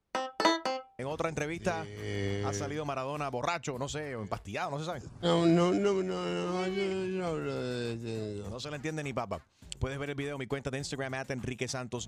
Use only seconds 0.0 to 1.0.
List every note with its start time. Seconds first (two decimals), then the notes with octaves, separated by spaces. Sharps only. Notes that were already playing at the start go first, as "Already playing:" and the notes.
0.15 C4
0.40 E4 A4
0.65 C4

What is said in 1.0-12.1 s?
En otra entrevista ha salido Maradona borracho, no sé, o empastillado, no se sabe. No, no, no, no, no, no se le entiende ni papa. Puedes ver el video en mi cuenta de Instagram, at Enrique Santos.